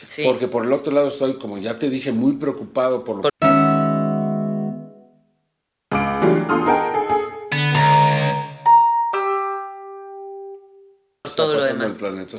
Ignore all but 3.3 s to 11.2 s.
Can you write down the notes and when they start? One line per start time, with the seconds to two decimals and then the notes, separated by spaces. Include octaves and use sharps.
3.42 D#3 G#3 B3 C#4 F#4 E5
5.91 C#2 D6 D7
6.22 E3 F#3 G3 A3 D4 F4
6.49 E2 F4 A4 C6 D#6 F6
6.66 D#4 G#4 A#4 F#5 G5 A5
6.94 G#4 A4
7.10 G#4 A4
7.52 D3 B3
7.75 C#2 A#5
8.66 A#5
9.13 G4 E6